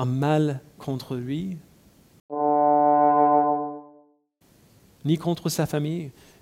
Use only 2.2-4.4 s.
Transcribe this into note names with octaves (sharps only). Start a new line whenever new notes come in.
D3